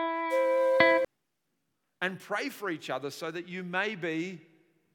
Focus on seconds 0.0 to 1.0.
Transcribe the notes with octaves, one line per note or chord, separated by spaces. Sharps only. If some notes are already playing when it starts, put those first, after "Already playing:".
Already playing: E4
C5
E4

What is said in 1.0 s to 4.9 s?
and pray for each other so that you may be